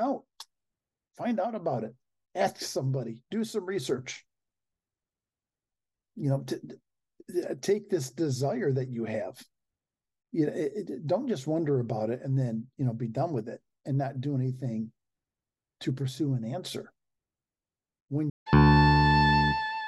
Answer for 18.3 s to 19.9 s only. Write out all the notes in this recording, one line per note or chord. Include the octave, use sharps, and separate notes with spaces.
D2 A5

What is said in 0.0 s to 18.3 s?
out. Find out about it. Ask somebody. Do some research. You know take this desire that you have you know, it, it, don't just wonder about it and then you know be done with it and not do anything to pursue an answer. When